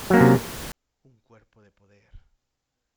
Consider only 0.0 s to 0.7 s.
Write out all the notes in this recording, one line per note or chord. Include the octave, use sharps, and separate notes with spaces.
C3 F#3 A#3 C#4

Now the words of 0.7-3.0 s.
un cuerpo de poder.